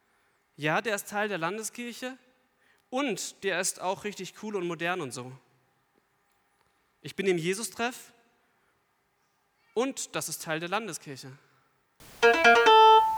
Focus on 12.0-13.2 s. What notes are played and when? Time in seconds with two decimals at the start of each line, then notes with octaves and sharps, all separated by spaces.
12.23 A#3
12.34 E4
12.44 A#3
12.55 A#3
12.66 A4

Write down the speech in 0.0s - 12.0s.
ja, der ist Teil der Landeskirche und der ist auch richtig cool und modern und so. Ich bin im Jesus-Treff und das ist Teil der Landeskirche.